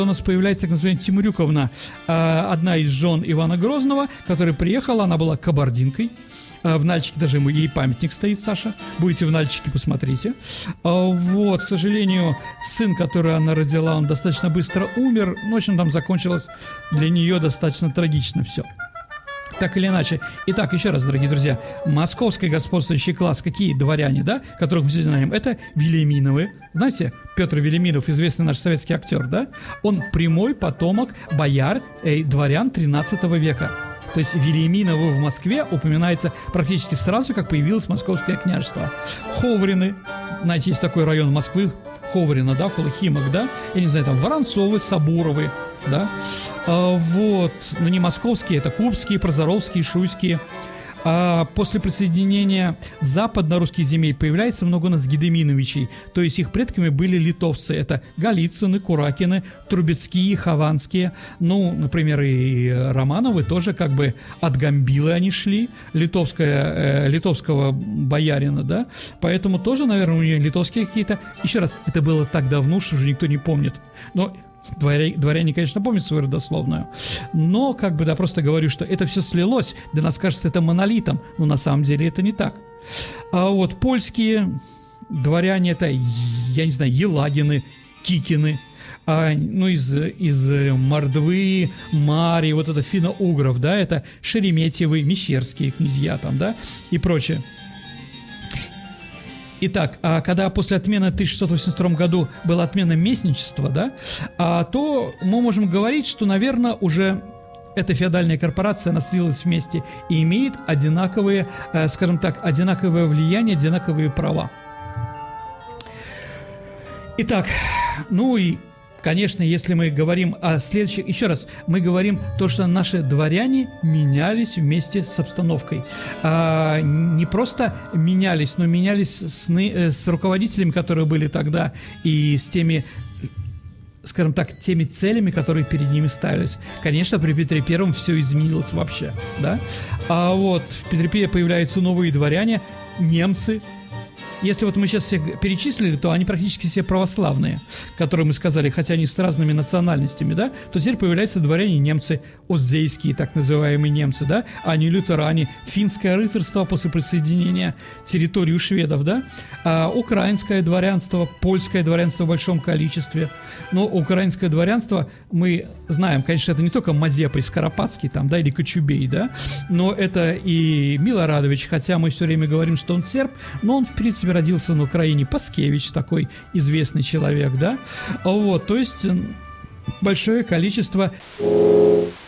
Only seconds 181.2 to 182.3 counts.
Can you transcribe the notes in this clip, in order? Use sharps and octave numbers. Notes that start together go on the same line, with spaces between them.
F2 A2 F3 G#4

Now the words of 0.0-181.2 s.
нас появляется, так называемая Тимурюковна, э, одна из жен Ивана Грозного, которая приехала, она была кабардинкой, э, в Нальчике даже ему ей памятник стоит, Саша. Будете в Нальчике, посмотрите. Э, вот, к сожалению, сын, который она родила, он достаточно быстро умер. Ну, в общем, там закончилось для нее достаточно трагично все. Так или иначе. Итак, еще раз, дорогие друзья, московский господствующий класс, какие дворяне, да, которых мы сегодня знаем, это Велиминовы. Знаете, Петр Велиминов, известный наш советский актер, да? Он прямой потомок бояр, э, дворян 13 века. То есть Велиминово в Москве упоминается практически сразу, как появилось Московское княжество. Ховрины, знаете, есть такой район Москвы, Ховрина, да, около Химок, да, я не знаю, там Воронцовы, Сабуровы, да, а, вот, но не московские, это курбские, прозоровские, шуйские, а после присоединения западно-русских земель появляется много у нас Гедеминовичей, то есть их предками были литовцы, это Голицыны, Куракины, Трубецкие, Хованские, ну, например, и Романовы тоже как бы от Гамбилы они шли, литовская, э, литовского боярина, да, поэтому тоже, наверное, у нее литовские какие-то, еще раз, это было так давно, что уже никто не помнит, но Дворя, дворяне, конечно, помнят свою родословную, но, как бы, да, просто говорю, что это все слилось, для нас кажется это монолитом, но на самом деле это не так. А вот польские дворяне, это, я не знаю, Елагины, Кикины, а, ну, из, из Мордвы, Мари, вот это финно-угров, да, это Шереметьевы, Мещерские князья там, да, и прочее. Итак, а когда после отмены в 1682 году была отмена местничества, да, а, то мы можем говорить, что, наверное, уже эта феодальная корпорация наслилась вместе и имеет одинаковые, э, скажем так, одинаковое влияние, одинаковые права. Итак, ну и Конечно, если мы говорим о следующих... Еще раз, мы говорим то, что наши дворяне менялись вместе с обстановкой. А, не просто менялись, но менялись с, э, с руководителями, которые были тогда, и с теми скажем так, теми целями, которые перед ними ставились. Конечно, при Петре Первом все изменилось вообще, да. А вот в Петре Первом появляются новые дворяне, немцы, если вот мы сейчас всех перечислили, то они практически все православные, которые мы сказали, хотя они с разными национальностями, да, то теперь появляются дворяне немцы, оззейские так называемые немцы, да, а не лютеране, финское рыцарство после присоединения территории у шведов, да, а украинское дворянство, польское дворянство в большом количестве. Но украинское дворянство мы знаем, конечно, это не только Мазепа и Скоропадский там, да, или Кочубей, да, но это и Милорадович, хотя мы все время говорим, что он серб, но он, в принципе, родился на Украине, Паскевич такой известный человек, да, вот, то есть большое количество